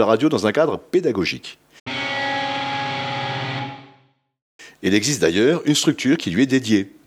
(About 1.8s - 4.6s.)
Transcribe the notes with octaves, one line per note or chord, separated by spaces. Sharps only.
C3 C#4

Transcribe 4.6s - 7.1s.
Il existe d'ailleurs une structure qui lui est dédiée.